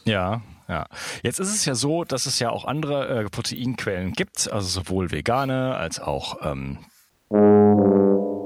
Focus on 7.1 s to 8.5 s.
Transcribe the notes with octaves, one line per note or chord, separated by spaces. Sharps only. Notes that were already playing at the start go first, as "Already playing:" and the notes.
G#2
G2